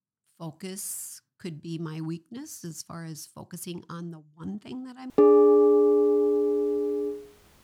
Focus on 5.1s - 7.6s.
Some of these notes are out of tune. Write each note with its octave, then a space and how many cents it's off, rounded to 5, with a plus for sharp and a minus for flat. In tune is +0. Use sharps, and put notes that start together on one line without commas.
D4 -5 G#4 +0